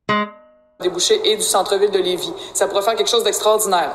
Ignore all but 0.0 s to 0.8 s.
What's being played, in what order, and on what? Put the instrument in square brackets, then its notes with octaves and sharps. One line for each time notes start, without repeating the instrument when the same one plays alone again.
[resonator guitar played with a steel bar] G#3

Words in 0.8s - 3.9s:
déboucher et du centre-ville de Lévis. Ça pourrait faire quelque chose d'extraordinaire,